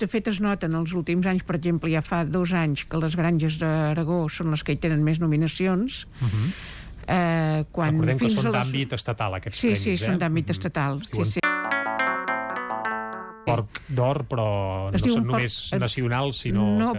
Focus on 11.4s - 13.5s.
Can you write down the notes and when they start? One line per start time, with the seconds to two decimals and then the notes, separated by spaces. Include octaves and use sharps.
11.43 F#3 D4
11.64 A2
11.71 C#4
11.86 A2
11.99 C4
12.07 F#3
12.28 A2 C4
12.50 F#3
12.56 B3
12.70 A2
12.85 A3
12.91 A2
13.13 F#3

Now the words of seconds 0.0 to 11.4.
De fet, es nota en els últims anys, per exemple, ja fa dos anys que les granges d'Aragó són les que hi tenen més nominacions. Uh -huh. Eh, quan Recordem que fins són a les- d'àmbit estatal aquests Sí, premis, sí, eh? són d'àmbit estatal. Es diuen sí, sí.